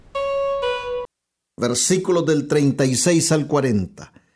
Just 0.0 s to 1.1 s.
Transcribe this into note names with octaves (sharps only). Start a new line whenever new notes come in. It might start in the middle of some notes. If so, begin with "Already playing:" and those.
C#5
B4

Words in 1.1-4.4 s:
versículos del 36 al 40.